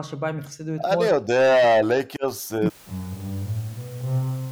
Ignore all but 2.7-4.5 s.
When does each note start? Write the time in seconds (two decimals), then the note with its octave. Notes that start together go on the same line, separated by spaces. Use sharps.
2.87 F#2
3.16 G2
3.45 A2
3.74 B2
4.04 C3